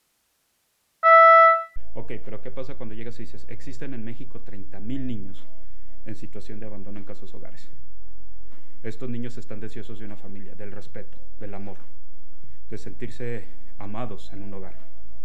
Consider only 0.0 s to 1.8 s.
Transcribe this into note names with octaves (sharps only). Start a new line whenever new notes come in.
E5